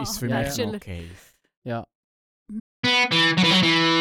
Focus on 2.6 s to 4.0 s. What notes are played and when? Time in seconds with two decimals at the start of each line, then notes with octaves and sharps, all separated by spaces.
2.84 B3
3.11 E3
3.37 F#3
3.43 E3
3.51 F#3
3.63 E3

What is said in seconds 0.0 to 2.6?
ist es für Ja, mich ja. okay. Ja.